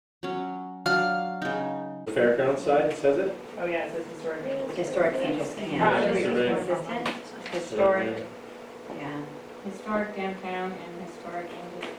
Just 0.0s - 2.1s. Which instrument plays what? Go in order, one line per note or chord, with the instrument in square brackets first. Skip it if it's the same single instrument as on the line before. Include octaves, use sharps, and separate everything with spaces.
[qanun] F#3 C#4
[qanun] F#3 D4 [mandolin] F5 F6
[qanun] C#3 D#4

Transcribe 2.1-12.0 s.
fairground side, says it? Oh, yeah, it says historic. Historic Angels Camp. Historic. Consistent? Historic, yeah. Historic downtown and historic Angels